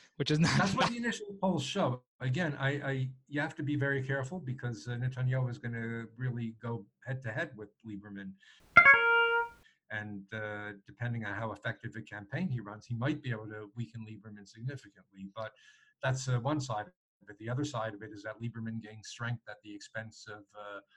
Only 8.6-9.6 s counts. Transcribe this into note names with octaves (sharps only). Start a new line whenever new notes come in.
F5
C#5
A#4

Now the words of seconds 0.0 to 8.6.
which is not. That's what the initial polls show. Again, I, I you have to be very careful because uh, Netanyahu is going to really go head to head with Lieberman